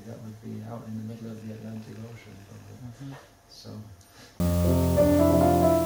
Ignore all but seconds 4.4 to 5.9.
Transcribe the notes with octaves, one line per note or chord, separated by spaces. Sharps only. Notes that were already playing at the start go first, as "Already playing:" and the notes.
Already playing: F2
C3 F3
F2 D4 D5
E4 E5
C3 F3 E5
F4 F5
E4 E5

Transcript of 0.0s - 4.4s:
That would be out in the middle of the Atlantic Ocean. probably. So,